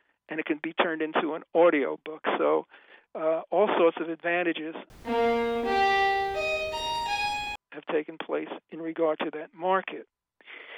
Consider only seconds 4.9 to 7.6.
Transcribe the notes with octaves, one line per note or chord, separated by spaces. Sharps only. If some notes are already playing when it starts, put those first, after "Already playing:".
A#3
G4
D#5
A#5
G#5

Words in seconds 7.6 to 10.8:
have taken place in regard to that market.